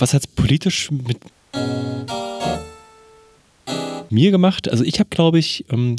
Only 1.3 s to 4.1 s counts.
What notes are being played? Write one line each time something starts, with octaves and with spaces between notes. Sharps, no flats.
G#2 B2 C#4
G3 A#3 A#4
D#2 D3 F3 F#3 A#3 C#5
A4
E3 G#3 C4 D4 E4 G4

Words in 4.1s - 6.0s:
mir gemacht? Also ich habe, glaube ich, ähm,